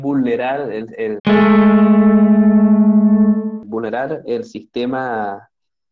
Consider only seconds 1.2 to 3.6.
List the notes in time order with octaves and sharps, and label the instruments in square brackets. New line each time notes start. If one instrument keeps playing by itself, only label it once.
[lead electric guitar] G#3 A3